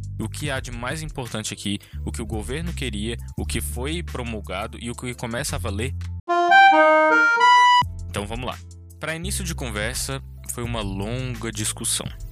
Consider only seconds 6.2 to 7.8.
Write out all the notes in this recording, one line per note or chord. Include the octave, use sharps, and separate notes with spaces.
F4
G5
D#4
A#4
B5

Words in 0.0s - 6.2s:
o que há de mais importante aqui, o que o governo queria, o que foi promulgado e o que começa a valer.